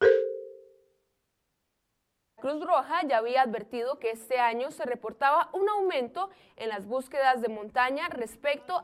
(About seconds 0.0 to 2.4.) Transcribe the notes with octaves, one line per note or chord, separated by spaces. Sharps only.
G4 A4 A#4 C5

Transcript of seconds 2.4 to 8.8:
Cruz Roja ya había advertido que este año se reportaba un aumento en las búsquedas de montaña respecto